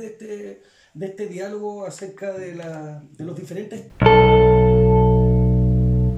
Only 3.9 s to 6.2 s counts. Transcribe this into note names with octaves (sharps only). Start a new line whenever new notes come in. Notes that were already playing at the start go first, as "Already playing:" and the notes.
B1 A4